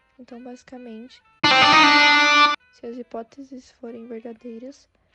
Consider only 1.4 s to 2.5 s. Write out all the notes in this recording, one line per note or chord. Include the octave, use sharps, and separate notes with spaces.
D4
C4
D4
D#4
D4